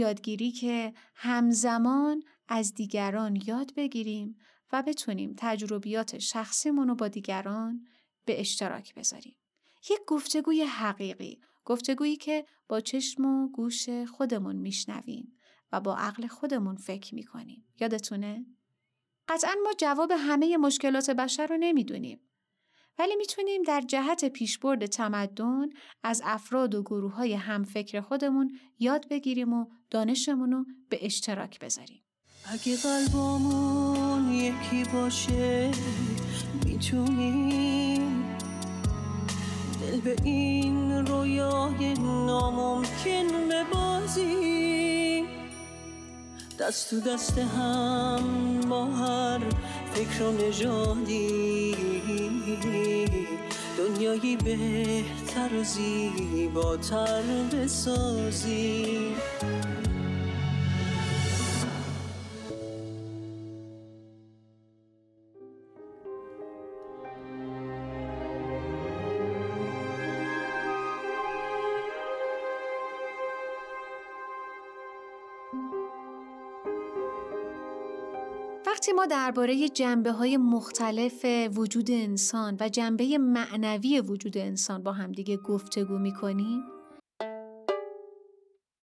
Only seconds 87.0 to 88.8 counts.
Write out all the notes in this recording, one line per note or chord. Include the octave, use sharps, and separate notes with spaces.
A3
G4 G#4 D5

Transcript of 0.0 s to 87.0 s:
یادگیری که همزمان از دیگران یاد بگیریم و بتونیم تجربیات شخصیمون رو با دیگران به اشتراک بذاریم. یک گفتگوی حقیقی، گفتگویی که با چشم و گوش خودمون میشنویم و با عقل خودمون فکر می‌کنیم. یادتونه؟ قطعا ما جواب همه مشکلات بشر رو نمی‌دونیم. ولی می‌تونیم در جهت پیشبرد تمدن از افراد و گروه های همفکر خودمون یاد بگیریم و دانشمون رو به اشتراک بذاریم. اگه قلبمون یکی باشه می‌تونیم دل به این رویای ناممکن ببازیم دست تو دست هم با هر فکر و نژادی. دنیایی بهتر و زیباتر بسازیم درباره جنبه های مختلف وجود انسان و جنبه معنوی وجود انسان با همدیگه گفتگو می کنیم